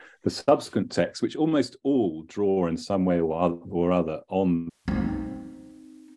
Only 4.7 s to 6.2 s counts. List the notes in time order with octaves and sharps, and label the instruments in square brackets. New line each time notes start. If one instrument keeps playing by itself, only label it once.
[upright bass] C4 D#4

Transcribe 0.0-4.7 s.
the subsequent texts, which almost all draw in some way or other, or other on